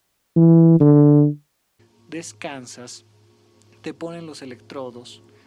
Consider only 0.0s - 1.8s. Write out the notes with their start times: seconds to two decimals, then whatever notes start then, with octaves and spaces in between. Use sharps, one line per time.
0.36 E3
0.80 D3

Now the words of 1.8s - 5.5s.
descansas, te ponen los electrodos,